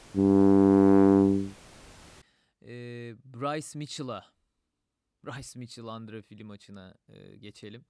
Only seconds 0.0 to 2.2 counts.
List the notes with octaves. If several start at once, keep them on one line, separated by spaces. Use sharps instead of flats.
G2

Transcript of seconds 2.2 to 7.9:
Ee, Bryce Mitchell'a Bryce Mitchell Andre film maçına e, geçelim.